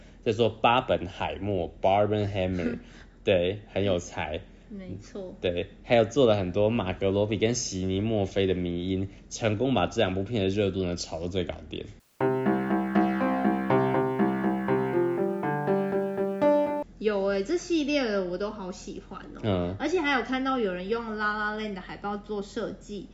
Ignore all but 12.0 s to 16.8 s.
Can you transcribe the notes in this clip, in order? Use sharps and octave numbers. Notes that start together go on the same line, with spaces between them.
C3
C2
C2
C2
C4
C2
C3
C3
C2
C2
C3
F3
G3
D3
G3
G3
G3
D4
D4